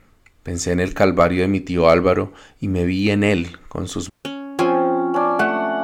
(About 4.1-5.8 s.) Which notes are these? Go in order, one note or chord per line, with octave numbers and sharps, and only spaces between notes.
C#4
F3 C4 C#4 G#5
C#4 D4
A3 F#5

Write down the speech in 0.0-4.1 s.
Pensé en el calvario de mi tío Álvaro y me vi en él, con sus